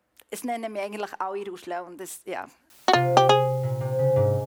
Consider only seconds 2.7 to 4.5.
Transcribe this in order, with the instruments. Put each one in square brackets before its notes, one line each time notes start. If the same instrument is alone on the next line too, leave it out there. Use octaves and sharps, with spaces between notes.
[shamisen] F#4
[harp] C3 [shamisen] F4
[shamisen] G4
G#4
[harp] A#2
C3
C#3
G#2